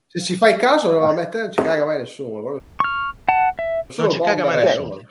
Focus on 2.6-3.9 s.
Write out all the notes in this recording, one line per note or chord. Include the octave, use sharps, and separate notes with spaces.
C#6 F6
F#5 A5
E5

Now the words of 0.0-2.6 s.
se ci fai caso, a te non ci caga mai nessuno.